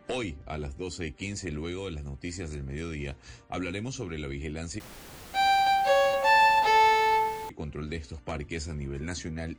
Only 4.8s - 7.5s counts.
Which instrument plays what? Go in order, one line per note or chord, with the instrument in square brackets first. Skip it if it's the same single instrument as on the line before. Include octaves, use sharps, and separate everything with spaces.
[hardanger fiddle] G5
C#5
A5
A4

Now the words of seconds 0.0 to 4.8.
Hoy, a las 12.15, luego de las noticias del mediodía, hablaremos sobre la vigilancia